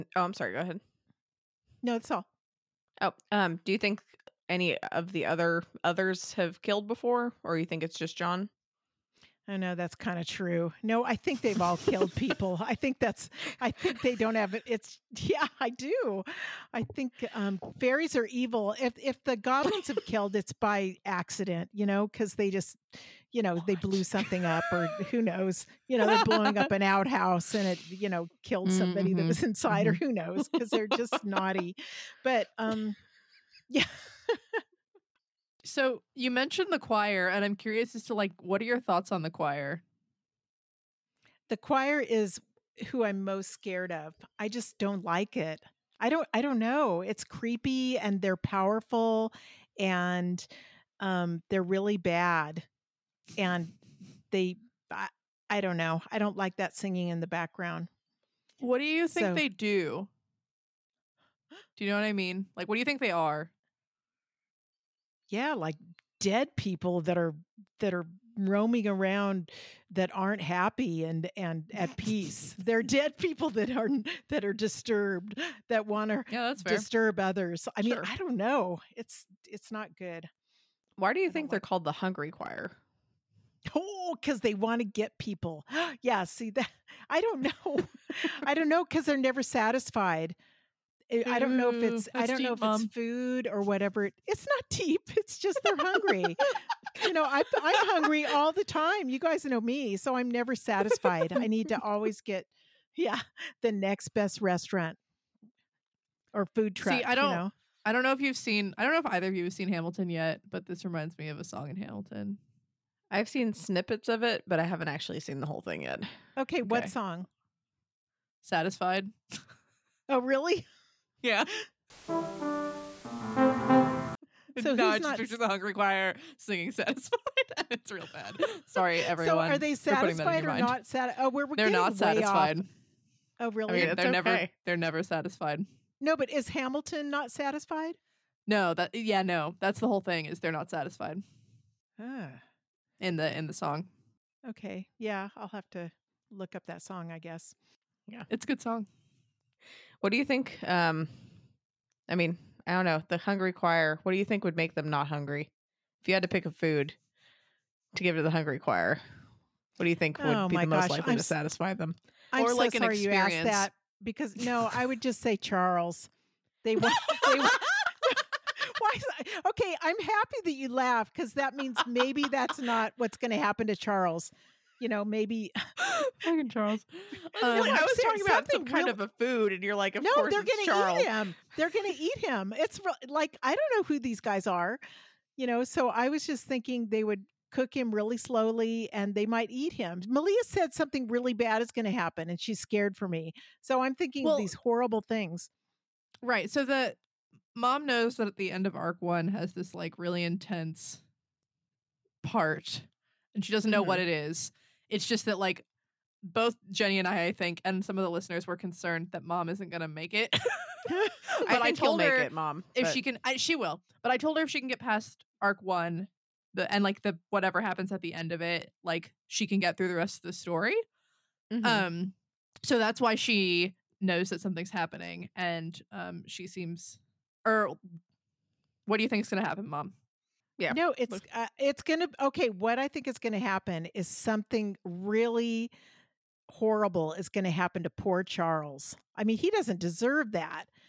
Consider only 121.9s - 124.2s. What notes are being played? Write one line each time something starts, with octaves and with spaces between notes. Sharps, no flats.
E3 G3 E4
D4
A#2
A2
A2 C4
A#2
A2 C3
C3 E3 C4
C3 E3